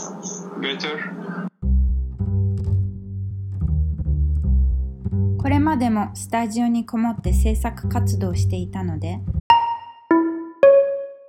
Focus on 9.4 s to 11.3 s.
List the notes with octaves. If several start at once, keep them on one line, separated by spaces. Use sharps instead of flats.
A#5
E4
C#5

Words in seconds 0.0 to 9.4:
better. これまでもスタジオにこもって制作活動していたので